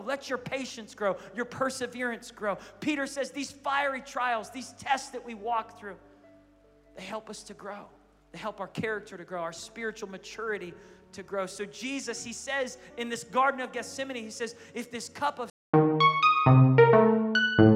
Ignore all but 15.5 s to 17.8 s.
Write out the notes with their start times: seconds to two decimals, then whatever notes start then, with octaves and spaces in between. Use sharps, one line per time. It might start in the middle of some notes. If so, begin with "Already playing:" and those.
15.74 D#3
16.00 C#6
16.23 D#6
16.46 C3
16.78 A#4
16.93 A3
17.35 F#6
17.58 A2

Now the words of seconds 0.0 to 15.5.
Let your patience grow, your perseverance grow. Peter says these fiery trials, these tests that we walk through, they help us to grow. They help our character to grow, our spiritual maturity to grow. So, Jesus, he says in this Garden of Gethsemane, he says, If this cup of